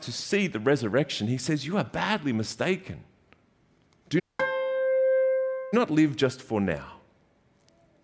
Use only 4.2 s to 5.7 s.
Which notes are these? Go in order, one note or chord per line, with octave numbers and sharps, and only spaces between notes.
C5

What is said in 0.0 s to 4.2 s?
to see the resurrection, he says, You are badly mistaken. Do